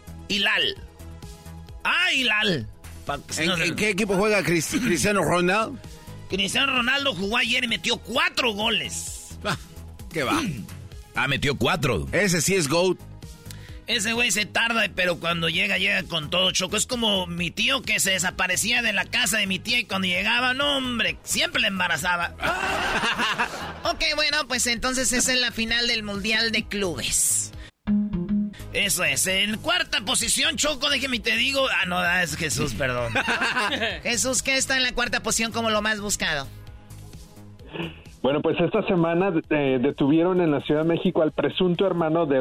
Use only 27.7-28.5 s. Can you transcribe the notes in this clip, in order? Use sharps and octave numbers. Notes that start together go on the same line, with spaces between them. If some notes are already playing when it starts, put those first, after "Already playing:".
G#3
F3
G#3